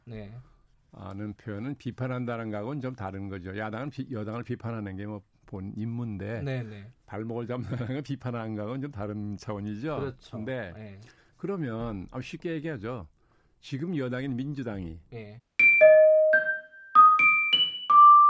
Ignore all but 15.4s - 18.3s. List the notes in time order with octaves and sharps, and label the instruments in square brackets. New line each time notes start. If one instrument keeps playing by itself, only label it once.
[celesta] D7
D#5
G6
D#6
D7
F#7
D6